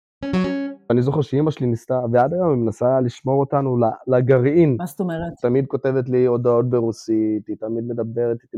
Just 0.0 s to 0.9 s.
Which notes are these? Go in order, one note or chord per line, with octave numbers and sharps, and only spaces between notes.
C#4
F#3
C#4